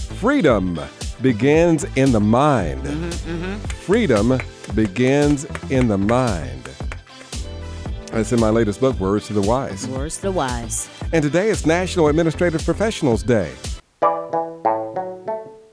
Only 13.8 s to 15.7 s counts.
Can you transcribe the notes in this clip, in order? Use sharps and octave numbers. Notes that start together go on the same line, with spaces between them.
E3 D5
E3
A2
F#3
A3